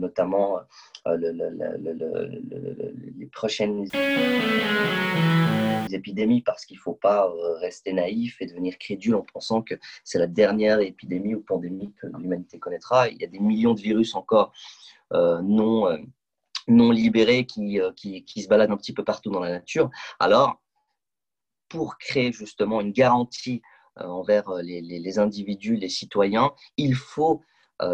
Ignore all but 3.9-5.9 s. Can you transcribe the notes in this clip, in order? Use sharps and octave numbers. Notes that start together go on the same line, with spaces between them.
C#4
B3
A3
A3
G#3
F#3
E3
A2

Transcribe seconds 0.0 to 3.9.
notamment les prochaines